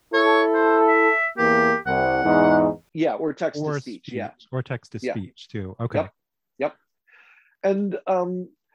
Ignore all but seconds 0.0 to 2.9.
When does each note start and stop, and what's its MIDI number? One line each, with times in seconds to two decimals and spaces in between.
0.14 1.09 64
0.14 1.09 69
0.14 0.42 73
0.54 0.78 72
0.88 1.27 76
1.38 1.73 40
1.38 1.73 58
1.38 1.76 67
1.87 2.22 36
1.87 2.59 78
2.25 2.68 40
2.25 2.68 44
2.25 2.68 63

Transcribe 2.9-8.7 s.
Yeah or text or to speech, speech, yeah. Or text to yeah. speech too. Okay. Yep and um